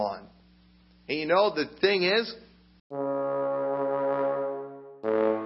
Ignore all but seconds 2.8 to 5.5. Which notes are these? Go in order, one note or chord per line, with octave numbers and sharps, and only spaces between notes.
C#3
A2